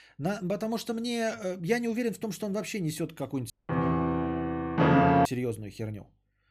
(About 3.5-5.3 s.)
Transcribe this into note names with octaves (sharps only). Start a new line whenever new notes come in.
E2 C3 E3
F2 C#3 F3 A#3 C#4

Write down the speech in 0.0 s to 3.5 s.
На, потому что мне, э, я не уверен в том, что он вообще несет какую-нибудь